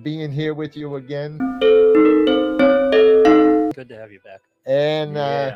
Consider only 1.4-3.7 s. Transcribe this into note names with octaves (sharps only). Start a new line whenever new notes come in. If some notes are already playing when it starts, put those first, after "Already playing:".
Already playing: C4
A4 C5
D#4
A#4
C4 C5
C4 C#5
A4 D#5
D#4 F5